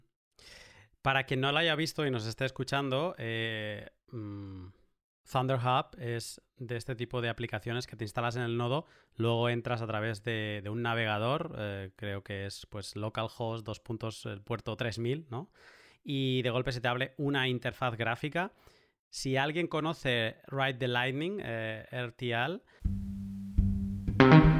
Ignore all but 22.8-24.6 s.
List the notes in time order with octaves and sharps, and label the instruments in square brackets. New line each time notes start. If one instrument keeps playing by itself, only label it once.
[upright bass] G2
G2
G#2
C3
D#3
D#3